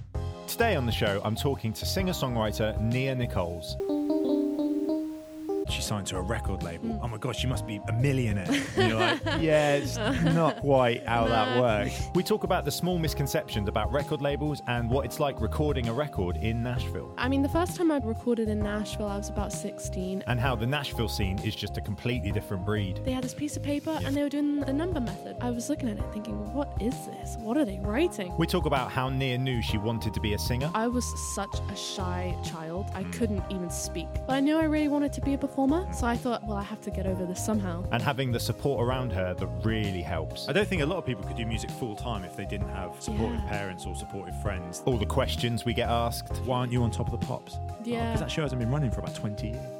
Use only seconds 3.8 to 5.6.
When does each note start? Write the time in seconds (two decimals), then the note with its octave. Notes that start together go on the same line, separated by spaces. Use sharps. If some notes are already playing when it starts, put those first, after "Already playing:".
Already playing: G4
3.89 D4
4.10 D#4
4.24 C4
4.29 D4
4.59 D4
4.89 D#4
5.49 G4